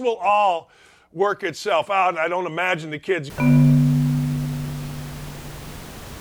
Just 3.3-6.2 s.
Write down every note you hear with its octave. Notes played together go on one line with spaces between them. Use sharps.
D3 B3